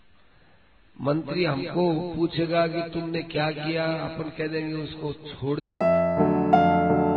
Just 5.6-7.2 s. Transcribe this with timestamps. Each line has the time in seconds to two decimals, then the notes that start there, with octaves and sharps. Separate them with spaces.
5.81 F2 E5
6.17 D3 F#3 A3
6.53 F2 F5
6.90 D3 F#3 A3